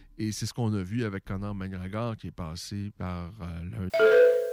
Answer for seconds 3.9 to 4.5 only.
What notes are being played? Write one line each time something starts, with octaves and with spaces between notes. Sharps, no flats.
E5
A4
C5
B4